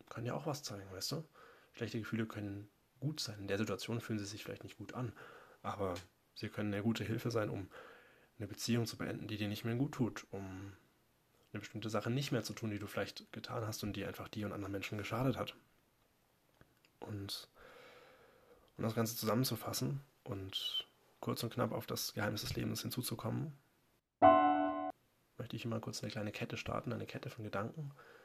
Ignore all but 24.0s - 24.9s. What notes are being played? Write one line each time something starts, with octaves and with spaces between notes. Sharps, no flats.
D4 E5 F#5 C6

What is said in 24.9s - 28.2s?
möchte ich immer kurz eine kleine Kette starten, eine Kette von Gedanken,